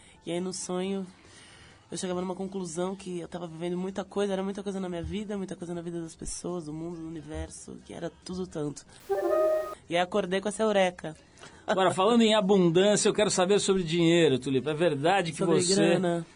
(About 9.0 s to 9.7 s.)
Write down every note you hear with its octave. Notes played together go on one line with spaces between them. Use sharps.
G4
D5
F4
D#5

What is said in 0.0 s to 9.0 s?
E aí no sonho eu chegava numa conclusão que eu tava vivendo muita coisa, era muita coisa na minha vida, muita coisa na vida das pessoas, do mundo, do universo, que era tudo tanto.